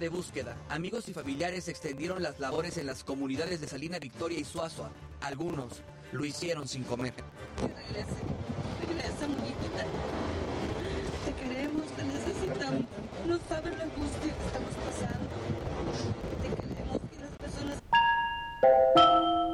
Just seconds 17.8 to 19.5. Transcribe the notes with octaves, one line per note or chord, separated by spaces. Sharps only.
A#5 G#6 F7
C5 E5 G5
E4 F5 E6 G7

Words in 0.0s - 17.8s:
de búsqueda, amigos y familiares extendieron las labores en las comunidades de Salina Victoria y Suazua. Algunos lo hicieron sin comer. Regrese, regresa, muñequita. Te queremos, te necesitamos. No sabes la angustia que estamos pasando. Te queremos y las personas